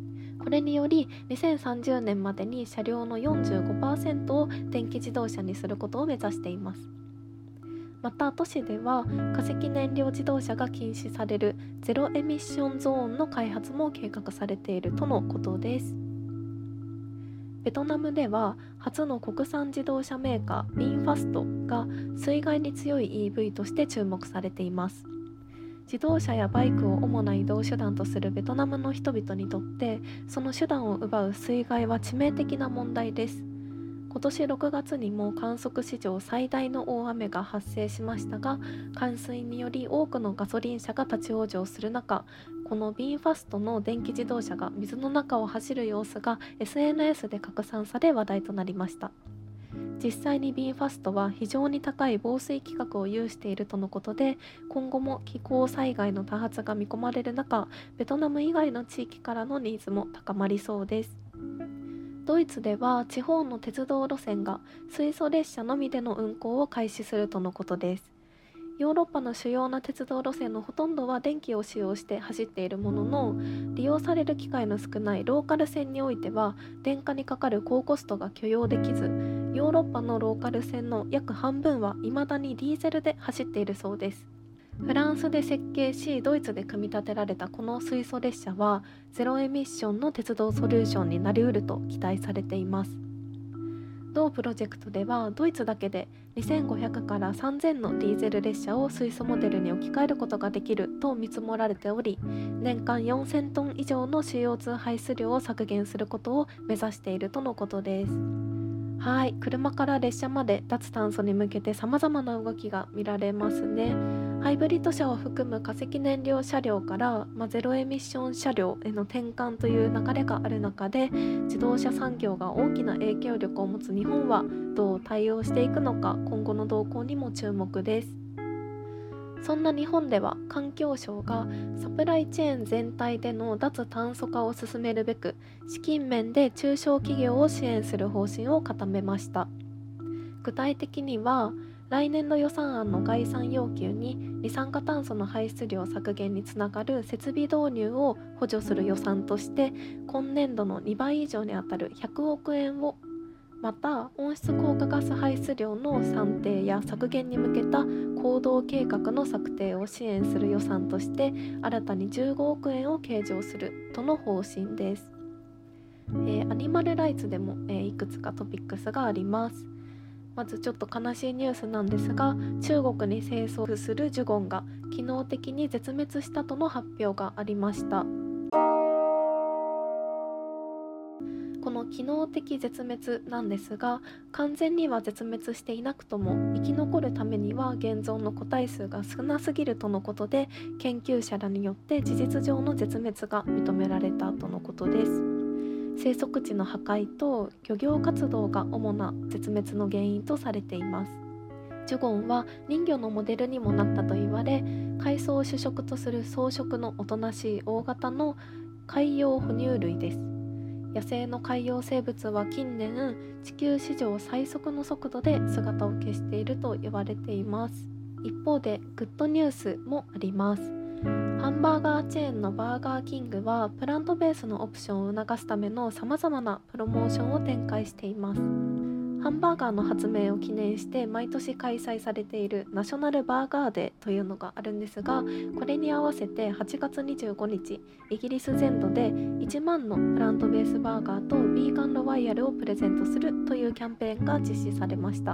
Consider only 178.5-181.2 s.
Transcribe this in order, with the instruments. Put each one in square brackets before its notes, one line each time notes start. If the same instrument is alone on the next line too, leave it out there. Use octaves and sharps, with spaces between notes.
[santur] A#3 D#4 G4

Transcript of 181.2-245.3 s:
この機能的絶滅なんですが完全には絶滅していなくとも生き残るためには現存の個体数が少なすぎるとのことで研究者らによって事実上の絶滅が認められたとのことです。生息地の破壊と漁業活動が主な絶滅の原因とされています。ジュゴンは人魚のモデルにもなったと言われ海藻を主食とする草食のおとなしい大型の海洋哺乳類です。野生の海洋生物は近年地球史上最速の速度で姿を消していると言われています。一方でグッドニュースもあります。ハンバーガーチェーンのバーガーキングはプラントベースのオプションを促すための様々なプロモーションを展開しています。ハンバーガーの発明を記念して毎年開催されているナショナルバーガーデーというのがあるんですがこれに合わせて8月25日イギリス全土で1万のプラントベースバーガーとビーガンロワイヤルをプレゼントするというキャンペーンが実施されました。